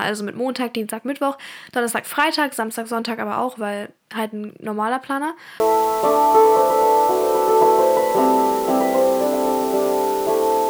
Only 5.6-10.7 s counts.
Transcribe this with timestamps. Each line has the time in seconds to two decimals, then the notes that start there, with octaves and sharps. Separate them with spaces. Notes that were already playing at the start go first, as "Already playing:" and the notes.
Already playing: A3 E4 B4 E5
6.03 A3 D4 D5
6.34 A4
6.44 B4
6.55 A3 D4 C5
6.70 B4
6.83 B4
7.09 A3 E4 F#4
7.21 C5
7.35 B4
7.48 A4
7.61 A3 E4 B4
7.79 C5
7.97 B4
8.14 G3 C4 E4
8.68 G3 C4 E4
8.80 B4
8.94 C5
9.21 G3 D4 D5
9.33 E5
9.47 D5
9.60 D5
9.73 G3 D4
10.26 A3 E4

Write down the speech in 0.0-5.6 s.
Also mit Montag, Dienstag, Mittwoch, Donnerstag, Freitag, Samstag, Sonntag aber auch, weil halt ein normaler Planer.